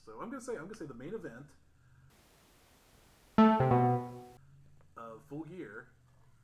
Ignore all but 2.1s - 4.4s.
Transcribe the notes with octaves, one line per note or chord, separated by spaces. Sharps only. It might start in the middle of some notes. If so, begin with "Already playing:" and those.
A3
A3
C3
B2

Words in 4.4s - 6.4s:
of Full Gear